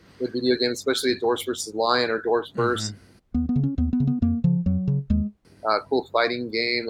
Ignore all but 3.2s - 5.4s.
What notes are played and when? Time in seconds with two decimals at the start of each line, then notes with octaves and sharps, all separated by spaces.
3.34 D#2 B3
3.49 B3
3.56 C#3
3.63 C#4
3.78 D#2 B3
3.93 B3
4.00 C#3
4.07 B3
4.22 F2 A#3
4.44 C#3 F3
4.66 F2 F#3
4.87 C#3
5.10 D#2 G#3